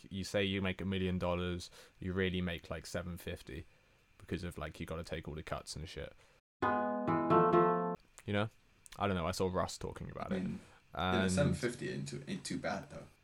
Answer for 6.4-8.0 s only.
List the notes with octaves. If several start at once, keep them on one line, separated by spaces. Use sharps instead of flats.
G#3 B3
E3 G#3
F3 A3
F3 A3